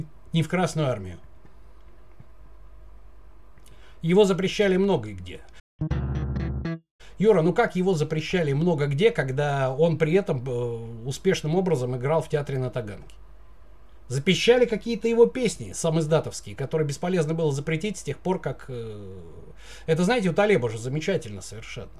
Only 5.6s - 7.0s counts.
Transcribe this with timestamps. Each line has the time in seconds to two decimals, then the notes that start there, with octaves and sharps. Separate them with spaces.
5.81 D#3
5.90 C#2 B2 E3
6.15 D#3
6.36 F#3
6.39 E3
6.65 E3